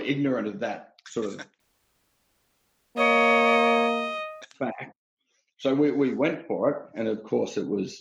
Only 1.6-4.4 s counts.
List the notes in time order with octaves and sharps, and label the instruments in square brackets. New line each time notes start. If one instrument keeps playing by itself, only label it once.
[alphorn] A#3 [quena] C#5 [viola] D#5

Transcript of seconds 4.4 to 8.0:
fact. So we, we went for it, and of course it was